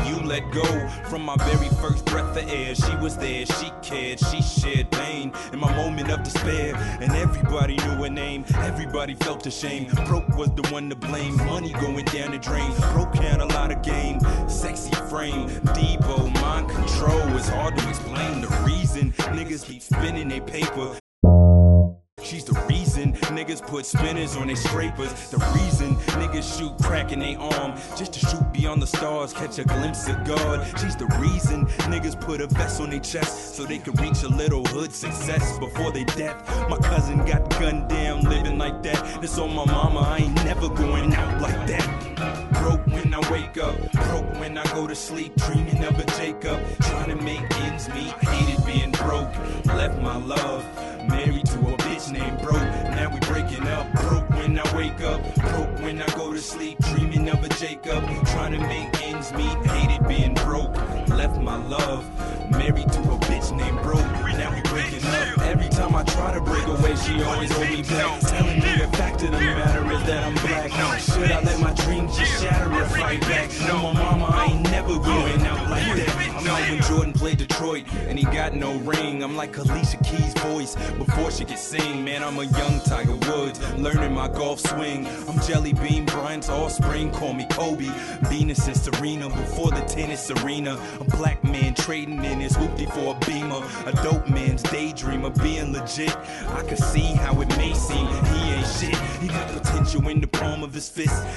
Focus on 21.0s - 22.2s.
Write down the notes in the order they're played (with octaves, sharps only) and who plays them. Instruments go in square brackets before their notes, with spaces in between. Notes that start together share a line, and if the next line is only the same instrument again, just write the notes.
[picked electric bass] F2